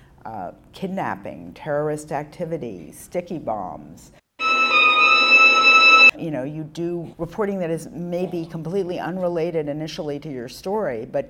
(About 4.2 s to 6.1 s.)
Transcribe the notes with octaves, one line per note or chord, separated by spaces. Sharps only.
E6
D#6
E6